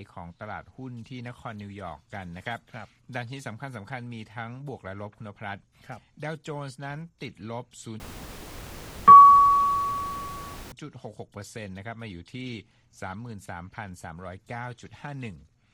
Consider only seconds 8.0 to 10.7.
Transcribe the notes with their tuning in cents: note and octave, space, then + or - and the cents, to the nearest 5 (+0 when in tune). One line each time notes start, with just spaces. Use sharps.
C#6 +30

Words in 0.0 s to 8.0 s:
ของตลาดหุ้นที่นครนิวยอร์กกันนะครับครับดังที่สำคัญสำคัญมีทั้งบวกและลบคุณนพรัตน์ครับดาวโจนส์นั้นติดลบ